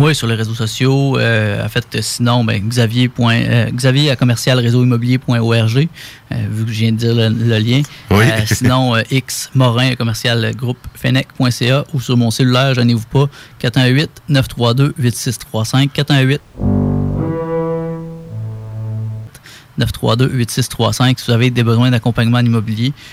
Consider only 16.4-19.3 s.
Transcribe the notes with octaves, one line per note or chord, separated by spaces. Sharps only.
G1
E3
A2